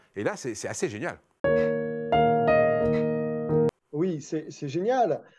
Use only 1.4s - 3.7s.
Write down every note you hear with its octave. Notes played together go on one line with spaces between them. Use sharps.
D#3 A#3 C#5
D#3 A#3 F5
D#5
D#3 A#3
D#3 A#3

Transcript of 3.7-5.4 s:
Oui, c'est génial.